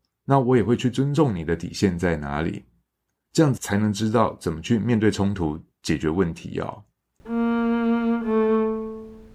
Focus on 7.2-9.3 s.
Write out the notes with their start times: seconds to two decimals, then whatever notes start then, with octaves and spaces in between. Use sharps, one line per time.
7.28 A#3
8.25 A3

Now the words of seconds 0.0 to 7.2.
那我也会去尊重你的底线在哪里，这样才能知道怎么去面对冲突、解决问题哦。